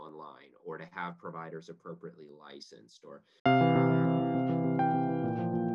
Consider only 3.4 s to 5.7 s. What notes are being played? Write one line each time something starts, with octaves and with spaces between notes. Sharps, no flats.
C3 F5
E3
C3
E3
C3
E3
C3
E3
C3
E3 G5
C3
E3
A#2
F3
A#2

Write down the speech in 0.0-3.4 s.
online, or to have providers appropriately licensed. Or